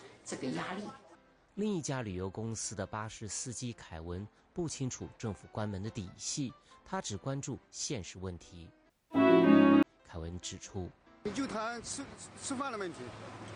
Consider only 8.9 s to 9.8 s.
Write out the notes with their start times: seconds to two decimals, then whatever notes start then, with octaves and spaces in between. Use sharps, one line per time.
9.14 A1 E4 F#4
9.29 F3
9.45 G#2 C#4 D#4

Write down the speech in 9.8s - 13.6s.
凯文指出：“你就谈吃吃饭的问题，